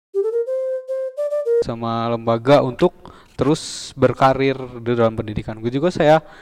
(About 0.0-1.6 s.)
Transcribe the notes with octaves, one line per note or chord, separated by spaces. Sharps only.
G4
A4
A#4
C5
C5
D5
D5
A#4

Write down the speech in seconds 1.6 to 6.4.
sama lembaga untuk terus berkarir di dalam pendidikan. Gue juga saya